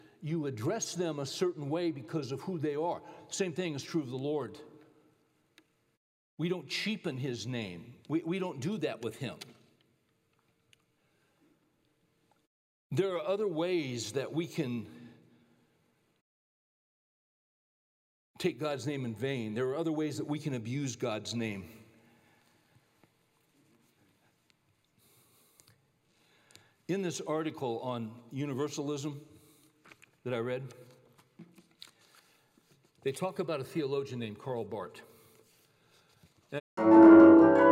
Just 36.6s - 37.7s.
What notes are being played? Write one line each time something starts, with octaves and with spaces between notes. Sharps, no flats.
A2 F#3
A#2 C#3 A5
G#2 D3 C#4 F#4
G2
E3 G4
B4 C#5